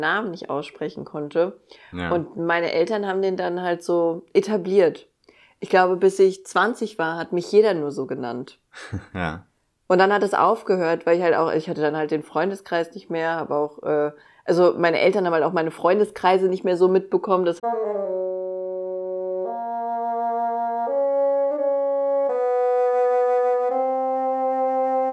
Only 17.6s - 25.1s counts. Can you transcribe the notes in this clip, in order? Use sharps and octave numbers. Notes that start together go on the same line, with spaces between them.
A#3
A3
G#3
G3
F#3
A#3
C#4
D4
C#4
B3
C4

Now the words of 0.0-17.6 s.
Namen nicht aussprechen konnte. Ja. Und meine Eltern haben den dann halt so etabliert. Ich glaube, bis ich 20 war, hat mich jeder nur so genannt. ja. Und dann hat es aufgehört, weil ich halt auch, ich hatte dann halt den Freundeskreis nicht mehr, aber auch, äh, also meine Eltern haben halt auch meine Freundeskreise nicht mehr so mitbekommen. Das